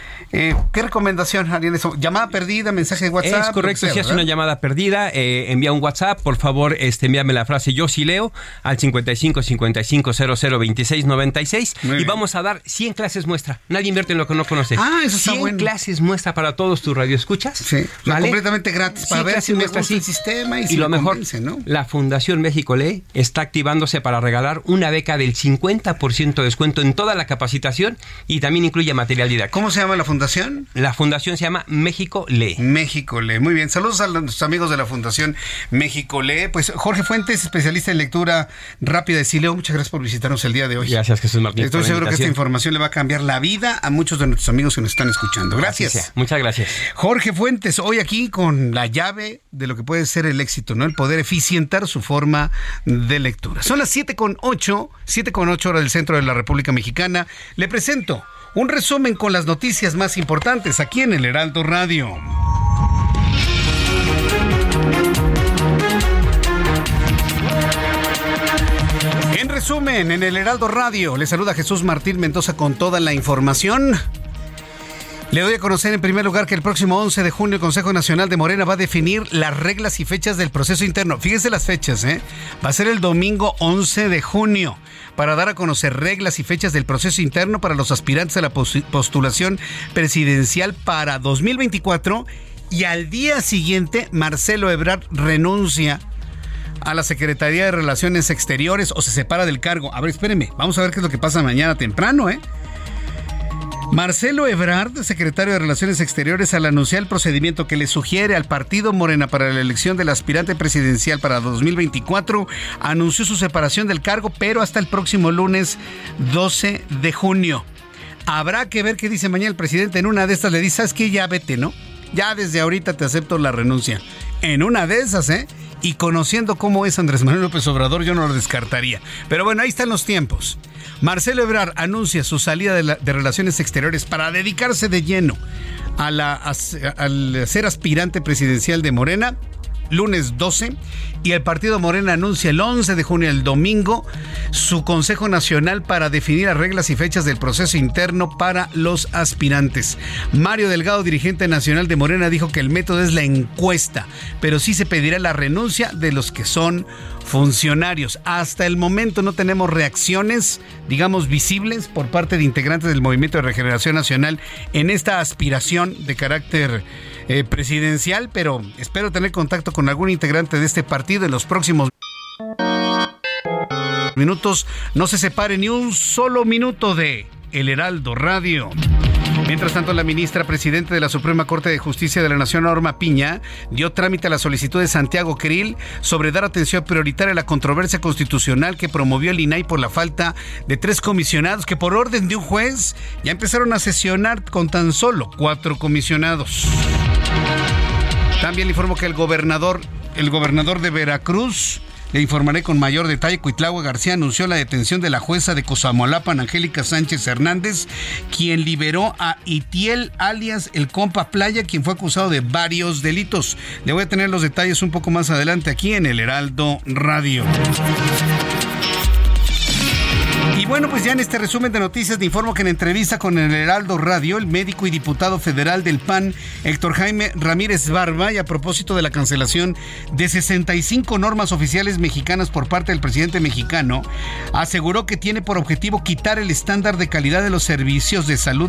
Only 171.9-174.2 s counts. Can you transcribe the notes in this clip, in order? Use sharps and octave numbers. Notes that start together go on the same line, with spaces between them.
D6 D#6
A3
F#3 A#3 D#4 C#6 G6
C5 A5 B5
E3 F3 G#4
C#3 C4 A4 C#6 D#6 F#6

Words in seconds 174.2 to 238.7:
minutos. No se separe ni un solo minuto de El Heraldo Radio. Mientras tanto, la ministra presidenta de la Suprema Corte de Justicia de la Nación, Norma Piña, dio trámite a la solicitud de Santiago Krill sobre dar atención prioritaria a la controversia constitucional que promovió el INAI por la falta de tres comisionados que por orden de un juez ya empezaron a sesionar con tan solo cuatro comisionados. También le informo que el gobernador, el gobernador de Veracruz, le informaré con mayor detalle. Cuitlagua García anunció la detención de la jueza de Cosamolapan, Angélica Sánchez Hernández, quien liberó a Itiel, alias el compa Playa, quien fue acusado de varios delitos. Le voy a tener los detalles un poco más adelante aquí en el Heraldo Radio. Bueno, pues ya en este resumen de noticias te informo que en entrevista con el Heraldo Radio, el médico y diputado federal del PAN, Héctor Jaime Ramírez Barba, y a propósito de la cancelación de 65 normas oficiales mexicanas por parte del presidente mexicano, aseguró que tiene por objetivo quitar el estándar de calidad de los servicios de salud